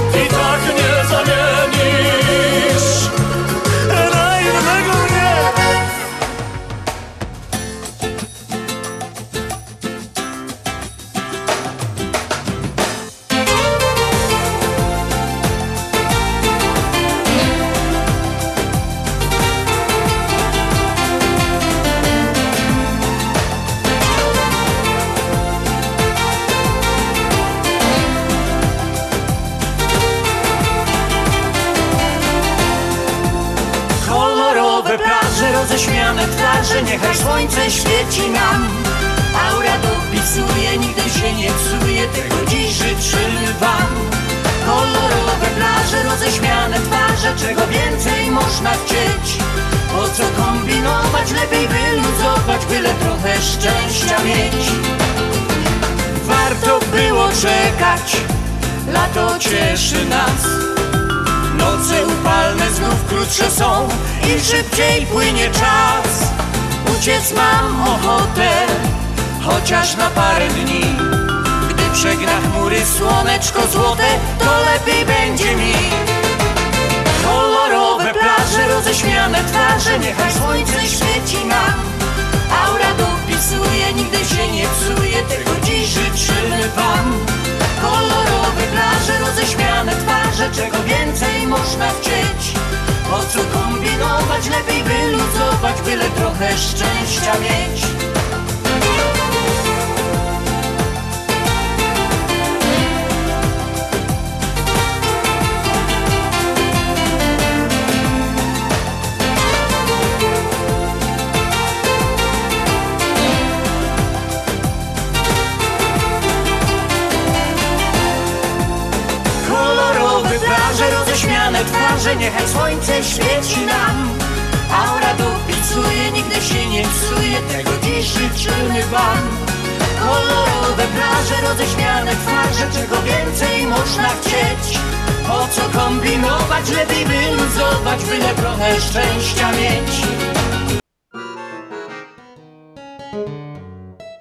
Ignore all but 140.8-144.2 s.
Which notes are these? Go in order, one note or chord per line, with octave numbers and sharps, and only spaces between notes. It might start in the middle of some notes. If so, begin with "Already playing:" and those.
A#2 F#3 G4 B4 F6
C5 C#5 A5
E3 D#5 E5
F#3 D#4 E4 F#4 G#4 A#4
D#3 C4 A#4 D5 D#5
B3
D#3
C#4
C#4
G#3
D3
F#2
E5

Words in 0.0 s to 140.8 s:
I tak nie zamienisz Lato cieszy nas Noce upalne znów krótsze są i szybciej płynie czas. Uciec mam ochotę, chociaż na parę dni. Gdy przegna chmury słoneczko złote, to lepiej będzie mi. Kolorowe plaże, roześmiane twarze, niechaj słońce świeci nam. Aura dopisuje, nigdy się nie psuje, tego dziś życzymy wam. Kolorowe plaże, roześmiane twarze, czego więcej można chcieć? Po co kombinować, lepiej wyluzować, byle trochę szczęścia mieć. Roześmiane twarze Niechaj słońce świeci nam. Aura dopisuje, nigdy się nie psuje Tego dziś życzymy wam. Kolorowe plaże, roześmiane twarze Czego więcej można chcieć? Po co kombinować, lepiej wyluzować Byle trochę szczęścia mieć.